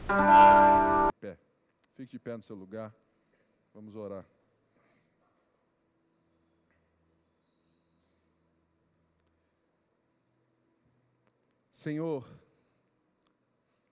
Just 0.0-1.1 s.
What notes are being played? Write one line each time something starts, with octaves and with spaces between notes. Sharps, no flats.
G3
D4
E4
A#4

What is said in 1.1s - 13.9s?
pé. Fique de pé no seu lugar. Vamos orar. Senhor,